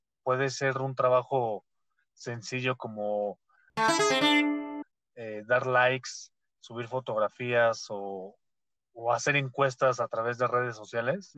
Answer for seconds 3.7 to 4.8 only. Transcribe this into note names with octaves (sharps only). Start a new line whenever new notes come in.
A3
E4
G#4
C4
D4